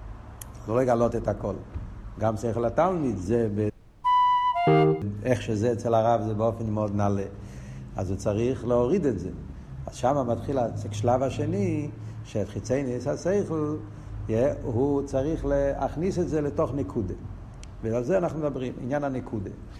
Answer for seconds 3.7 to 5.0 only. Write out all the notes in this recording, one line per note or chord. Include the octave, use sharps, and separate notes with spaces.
B5
F5
D#3 G4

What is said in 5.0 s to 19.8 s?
איך שזה אצל הרב זה באופן מאוד נעלה. אז הוא צריך להוריד את זה. אז שם מתחיל השלב השני, שאת חיצי ניס השכל, הוא צריך להכניס את זה לתוך נקודה. ועל זה אנחנו מדברים, עניין הנקודה.